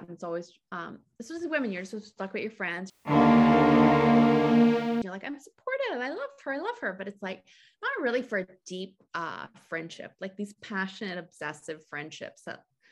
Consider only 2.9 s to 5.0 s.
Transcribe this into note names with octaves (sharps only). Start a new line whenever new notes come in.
D#2 D3 A#3